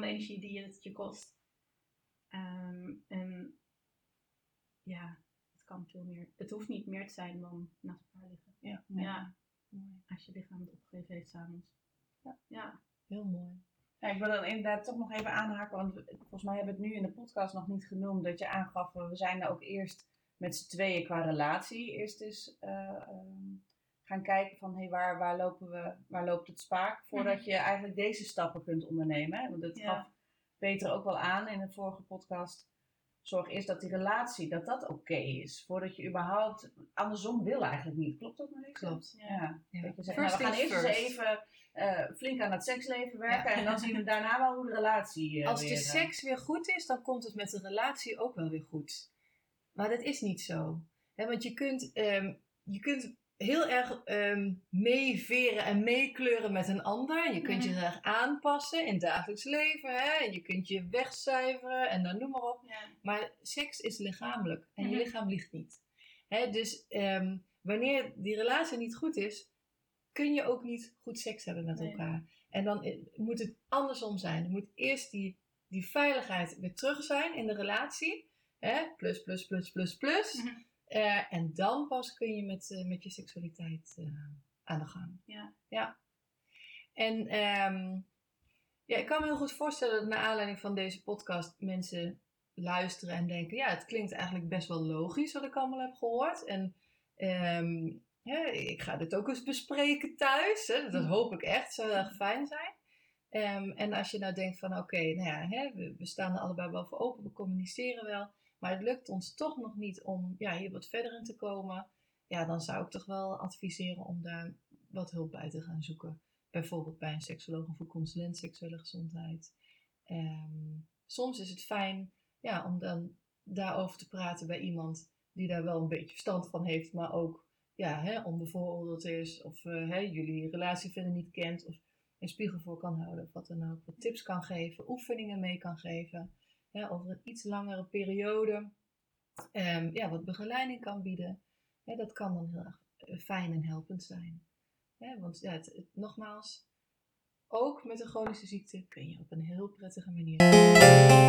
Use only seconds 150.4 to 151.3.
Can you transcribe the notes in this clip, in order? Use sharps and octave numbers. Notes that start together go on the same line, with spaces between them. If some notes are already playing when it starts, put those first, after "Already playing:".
Already playing: F3 E5 G#5
G#3
E5
C3 D5 F5
C4